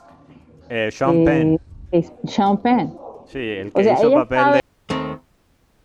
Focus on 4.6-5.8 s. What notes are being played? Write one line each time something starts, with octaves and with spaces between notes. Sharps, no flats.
D#2 D#3 A3 C4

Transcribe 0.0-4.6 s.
Eh, Sean eh, Penn. Sean Penn. Sí, el que hizo papel de...